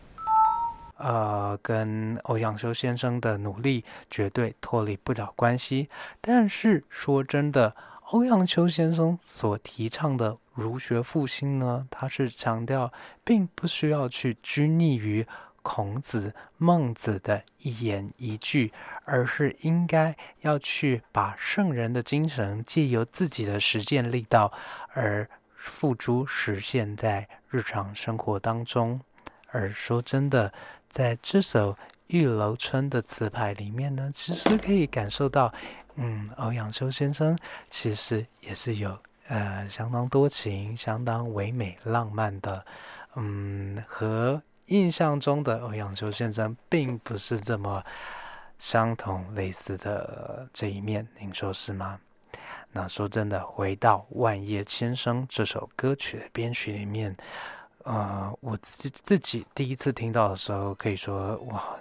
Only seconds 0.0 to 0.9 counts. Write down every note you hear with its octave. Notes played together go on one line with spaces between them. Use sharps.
E6
A5
E6
A#5